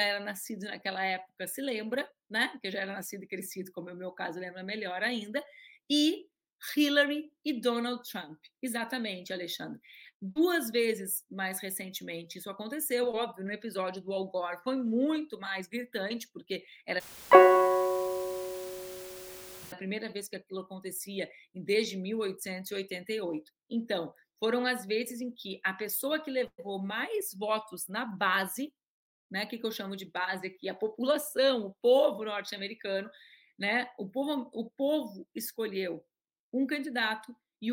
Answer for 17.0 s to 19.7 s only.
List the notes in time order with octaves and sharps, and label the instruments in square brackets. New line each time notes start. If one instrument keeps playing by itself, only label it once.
[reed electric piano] F#4 C#5 B5